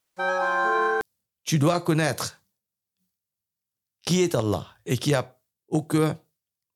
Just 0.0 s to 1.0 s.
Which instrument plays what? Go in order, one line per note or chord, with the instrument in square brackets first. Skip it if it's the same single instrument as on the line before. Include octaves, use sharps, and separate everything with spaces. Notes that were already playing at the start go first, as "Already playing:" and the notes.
[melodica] F#3 G5
G#5
F4 G5
A3